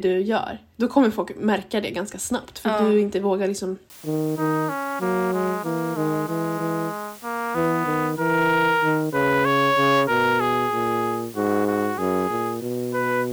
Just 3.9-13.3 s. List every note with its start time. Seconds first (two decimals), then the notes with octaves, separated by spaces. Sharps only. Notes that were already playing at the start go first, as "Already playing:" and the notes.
4.06 D#3
4.38 D#3 D#4
4.69 C#4
5.01 F#3 A#3
5.33 G#3
5.65 E3 A#3
5.96 D#3 G#3
6.28 E3 G#3
6.59 E3
7.24 A#3
7.55 E3 B3
7.86 D#3
8.18 E3 A#4
8.82 D#3
9.13 C#3 B4
9.45 C#5
9.77 C#3
10.08 B2 A#4
10.40 G#4
10.72 A#2
11.36 G#2 F#4
11.67 F#4
11.98 F#2 G#4
12.30 A#2
12.62 B2
12.94 B4